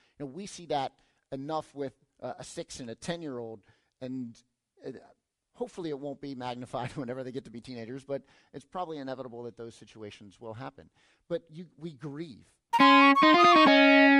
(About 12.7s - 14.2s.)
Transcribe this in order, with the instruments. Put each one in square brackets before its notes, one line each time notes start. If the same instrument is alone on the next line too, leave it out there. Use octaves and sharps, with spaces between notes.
[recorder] A#5
[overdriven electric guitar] C#4 [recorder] C6
[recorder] C#6
C#6
[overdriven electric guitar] D#4 [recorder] C6
[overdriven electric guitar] F4
[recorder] D#6
[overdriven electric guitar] F4
[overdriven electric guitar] D#4 [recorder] C#6
[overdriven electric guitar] C#4 [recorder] D#5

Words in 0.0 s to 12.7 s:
know, we see that enough with uh, a six and a ten year old, and it, hopefully it won't be magnified whenever they get to be teenagers, but it's probably inevitable that those situations will happen. But you, we grieve